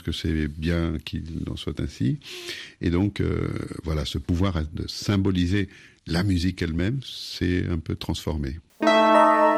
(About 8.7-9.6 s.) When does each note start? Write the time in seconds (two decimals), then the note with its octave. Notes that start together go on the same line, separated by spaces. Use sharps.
8.82 A3 D#4 E5
9.14 D#5 A#5